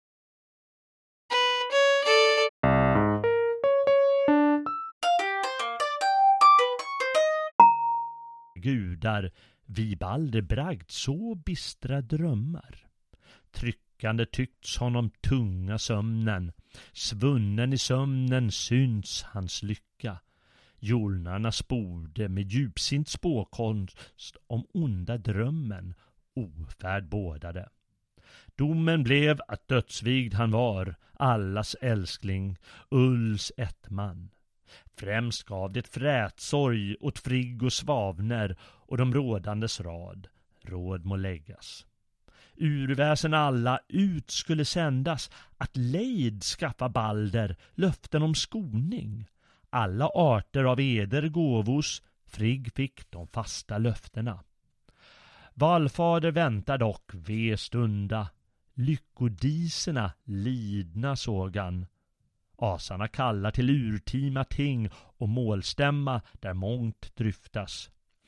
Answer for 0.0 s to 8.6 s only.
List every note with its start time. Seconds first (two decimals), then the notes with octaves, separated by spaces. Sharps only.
1.30 B4
1.71 C#5
2.04 A4 D5
2.63 C2
2.95 G#2
3.24 A#4
3.64 C#5
3.87 C#5
4.28 D4
4.66 E6
5.03 F5
5.19 G4
5.43 C5
5.59 A#3
5.80 D5
6.01 G5
6.41 D6
6.59 B4
6.79 C#6
7.00 C5
7.15 D#5
7.60 A#5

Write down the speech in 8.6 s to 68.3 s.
gudar vi Balder bragd så bistra drömmar. Tryckande tyckts honom tunga sömnen, svunnen i sömnen syns hans lycka. Jolnarna sporde med djupsint spåkonst om onda drömmen ofärd bådade. Domen blev att dödsvigd han var, allas älskling, Ulls ättman. Främst gav det frätsorg åt Frigg och Svavner och de rådandes rad. Råd må läggas. Urväsen alla ut skulle sändas att lejd skaffa Balder löften om skoning. Alla arter av eder gåvos Frigg fick de fasta löftena. Valfader väntar dock ve stunda Lyckodiserna lidna sågan. Asarna kallar till urtima ting och målstämma där mångt dryftas.